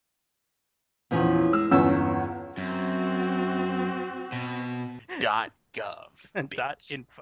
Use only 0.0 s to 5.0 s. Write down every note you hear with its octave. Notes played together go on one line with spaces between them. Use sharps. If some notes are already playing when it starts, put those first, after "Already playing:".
A#1 E2 E3 F3 C#4
G#3 E6
G1 E2 B3 C#4 E6
F#2 C4 F#4
B2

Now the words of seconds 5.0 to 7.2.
Dot gov. Dot info.